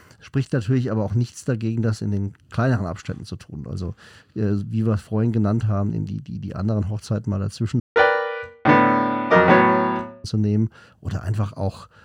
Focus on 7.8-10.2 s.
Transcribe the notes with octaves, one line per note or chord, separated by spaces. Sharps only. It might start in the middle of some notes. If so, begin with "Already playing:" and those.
A#4 B4 D5 G5
A2 D3 B3
F2 F#3 A#4 D#5 D6
A2 F#3 B3 C#5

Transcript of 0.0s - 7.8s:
Spricht natürlich aber auch nichts dagegen, das in den kleineren Abständen zu tun. Also äh, wie wir es vorhin genannt haben, in die, die, die anderen Hochzeiten mal dazwischen